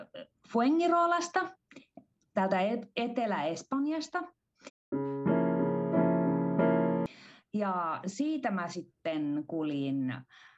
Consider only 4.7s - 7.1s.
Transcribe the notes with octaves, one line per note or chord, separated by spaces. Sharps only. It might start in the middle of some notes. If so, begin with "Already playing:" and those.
C#3
F3 A#3 C#4 E4
C#3
F3 A#3 C#4 E4
C#3
F3 A#3 C#4 E4